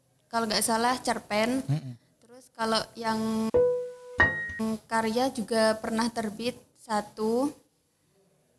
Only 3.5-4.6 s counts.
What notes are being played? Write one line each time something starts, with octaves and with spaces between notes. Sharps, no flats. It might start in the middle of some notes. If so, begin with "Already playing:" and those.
B4
A#6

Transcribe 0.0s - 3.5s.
kalau nggak salah cerpen. Terus kalau yang